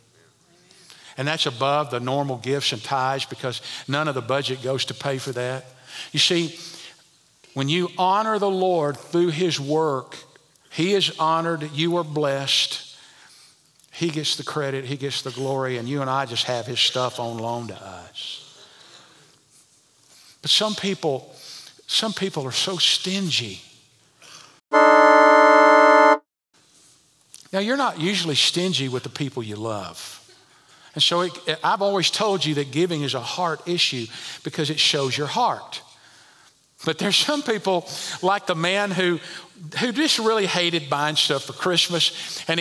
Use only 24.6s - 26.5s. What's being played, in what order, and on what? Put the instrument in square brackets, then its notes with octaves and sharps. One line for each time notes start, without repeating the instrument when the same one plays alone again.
[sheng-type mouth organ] D4 D#4 A4 C6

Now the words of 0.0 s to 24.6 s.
And that's above the normal gifts and tithes because none of the budget goes to pay for that. You see, when you honor the Lord through His work, He is honored, you are blessed. He gets the credit, He gets the glory, and you and I just have His stuff on loan to us. But some people, some people are so stingy